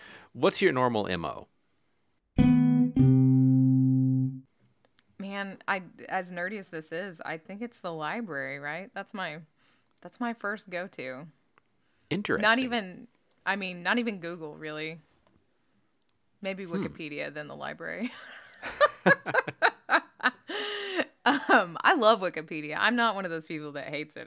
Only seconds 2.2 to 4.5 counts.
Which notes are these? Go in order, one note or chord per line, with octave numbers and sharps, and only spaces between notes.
D#3 A3 B3
C3 C4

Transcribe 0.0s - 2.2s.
what's your normal MO?